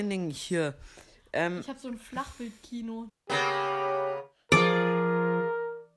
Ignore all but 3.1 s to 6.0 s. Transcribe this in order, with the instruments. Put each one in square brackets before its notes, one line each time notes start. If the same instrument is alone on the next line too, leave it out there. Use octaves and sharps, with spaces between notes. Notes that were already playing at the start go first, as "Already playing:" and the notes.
[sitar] C#3 A#3 B3 [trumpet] G4
[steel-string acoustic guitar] F3 [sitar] F4 G#4 [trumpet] A#4 [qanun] D5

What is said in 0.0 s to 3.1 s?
allen Dingen hier. Ähm, Ich habe so ein Flachbildkino.